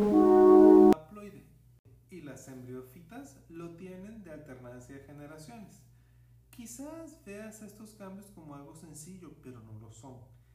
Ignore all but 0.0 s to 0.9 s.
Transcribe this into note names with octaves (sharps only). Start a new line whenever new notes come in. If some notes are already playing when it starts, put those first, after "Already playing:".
Already playing: G#3
D#4 F#4
G#3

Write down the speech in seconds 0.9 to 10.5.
haploide y las embriofitas lo tienen de alternancia de generaciones. Quizás veas estos cambios como algo sencillo, pero no lo son